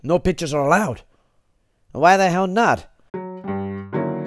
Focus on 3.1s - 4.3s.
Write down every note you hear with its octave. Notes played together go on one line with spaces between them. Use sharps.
F#3
G2 G3
D3 D#3 F#3 A#3 C#4 E4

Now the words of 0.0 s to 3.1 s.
No pictures are allowed. Why the hell not?